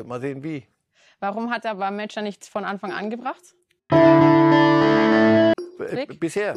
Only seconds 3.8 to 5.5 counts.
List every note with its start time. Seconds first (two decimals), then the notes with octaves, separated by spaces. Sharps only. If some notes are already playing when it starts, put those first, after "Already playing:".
3.92 D3 E4
4.21 D3
4.52 D4
4.81 A3
5.12 E4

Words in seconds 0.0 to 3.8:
Mal sehen, wie. Warum hat er aber Matcher nichts von Anfang an gebracht?